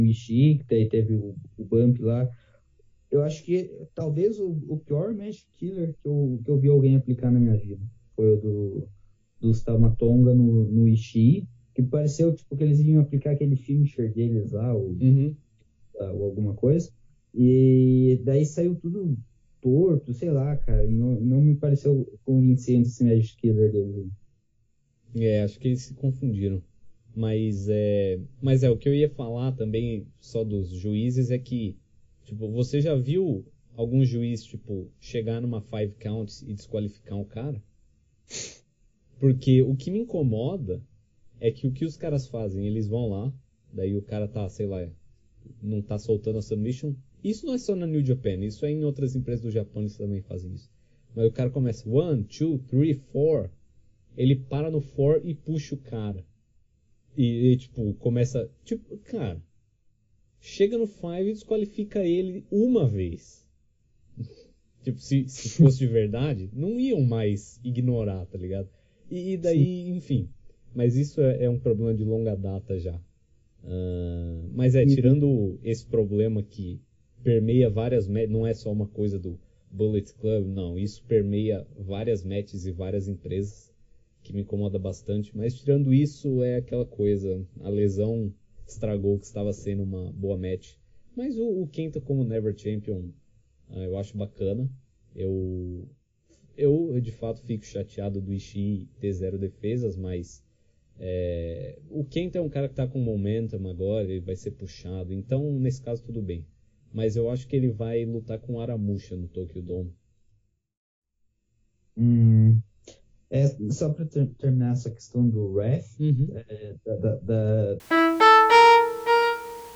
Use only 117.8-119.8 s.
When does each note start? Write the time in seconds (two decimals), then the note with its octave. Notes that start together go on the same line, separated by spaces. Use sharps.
117.91 E4
118.20 A4
118.50 A#4
119.07 A#4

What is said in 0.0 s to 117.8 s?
o Ishii, que daí teve o, o bump lá. Eu acho que talvez o, o pior match killer que eu, que eu vi alguém aplicar na minha vida foi o do, do Stamatonga no, no Ishii, que pareceu tipo que eles iam aplicar aquele finisher deles lá, ou, uhum. ou alguma coisa. E daí saiu tudo torto, sei lá, cara. Não, não me pareceu convincente esse Magic Killer dele. É, acho que eles se confundiram. Mas é, mas é o que eu ia falar também só dos juízes é que tipo, você já viu algum juiz tipo chegar numa five counts e desqualificar um cara? Porque o que me incomoda é que o que os caras fazem, eles vão lá, daí o cara tá, sei lá, não tá soltando a submission, isso não é só na New Japan, isso é em outras empresas do Japão, eles também fazem isso. Mas o cara começa one, two, three, four. Ele para no four e puxa o cara. E, e tipo, começa. Tipo, cara. Chega no five e desqualifica ele uma vez. tipo, se, se fosse de verdade, não iam mais ignorar, tá ligado? E, e daí, Sim. enfim. Mas isso é, é, um problema de longa data já. Uh, mas é, tirando esse problema que permeia várias não é só uma coisa do Bullet Club, não. Isso permeia várias matches e várias empresas que me incomoda bastante. Mas tirando isso, é aquela coisa. A lesão estragou o que estava sendo uma boa match. Mas o, o Kenta como Never Champion uh, eu acho bacana. Eu, eu de fato fico chateado do Ishii ter zero defesas, mas é, o Kenta é um cara que está com momentum agora, ele vai ser puxado. Então, nesse caso, tudo bem. Mas eu acho que ele vai lutar com Aramusha no Tokyo Dome. Hum, é, só para ter, terminar essa questão do ref, uhum. é, da, da,